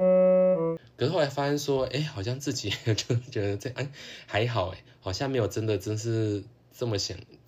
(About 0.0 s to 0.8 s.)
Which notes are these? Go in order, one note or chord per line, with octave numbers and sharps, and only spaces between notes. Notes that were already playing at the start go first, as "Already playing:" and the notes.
Already playing: F#3
E3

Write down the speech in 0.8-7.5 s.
可是后来发现说，哎，好像自己 就觉得这哎还好哎，好像没有真的真是这么想，